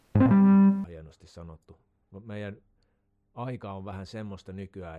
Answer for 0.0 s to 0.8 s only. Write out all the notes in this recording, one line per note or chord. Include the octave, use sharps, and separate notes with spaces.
G#2
C4
A#2
G3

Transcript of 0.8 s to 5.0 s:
hienosti sanottu. Meidän aika on vähän semmoista nykyään,